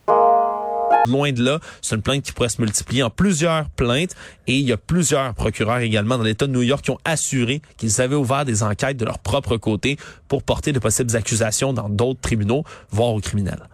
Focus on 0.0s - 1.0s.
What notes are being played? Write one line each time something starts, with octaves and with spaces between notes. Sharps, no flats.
G#3 A#3
F5 G#5 A5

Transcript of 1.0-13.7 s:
loin de là. C'est une plainte qui pourrait se multiplier en plusieurs plaintes et il y a plusieurs procureurs également dans l'État de New York qui ont assuré qu'ils avaient ouvert des enquêtes de leur propre côté pour porter de possibles accusations dans d'autres tribunaux, voire aux criminels.